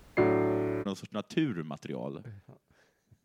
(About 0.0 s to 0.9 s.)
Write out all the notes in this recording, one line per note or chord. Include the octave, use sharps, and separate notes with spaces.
A2 F#3 D4 C7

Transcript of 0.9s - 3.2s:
någon sorts naturmaterial.